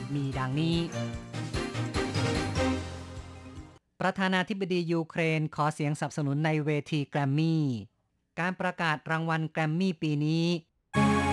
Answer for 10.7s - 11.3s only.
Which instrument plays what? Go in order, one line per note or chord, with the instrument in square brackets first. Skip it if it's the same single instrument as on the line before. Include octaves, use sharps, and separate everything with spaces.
[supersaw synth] F2 C#3 G#3 G#5 C#6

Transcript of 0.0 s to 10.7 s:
มีดังนี้ประธานาธิบดียูเครนขอเสียงสนับสนุนในเวทีแกรมมี่การประกาศรางวัลแกรมมี่ปีนี้